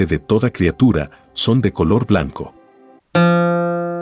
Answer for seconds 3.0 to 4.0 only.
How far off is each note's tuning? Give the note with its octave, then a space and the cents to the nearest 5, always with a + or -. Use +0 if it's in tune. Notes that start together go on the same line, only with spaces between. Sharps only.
F3 -20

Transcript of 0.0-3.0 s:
de toda criatura son de color blanco.